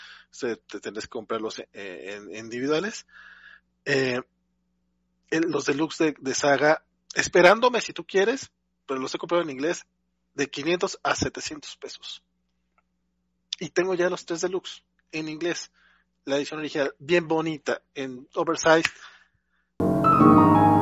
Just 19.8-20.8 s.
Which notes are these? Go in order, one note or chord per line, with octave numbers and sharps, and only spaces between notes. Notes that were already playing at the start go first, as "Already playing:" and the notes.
Already playing: F#1 F#2 D#3
E6
D#6
A#1 G#2 D#3 C#6
A#5
G#5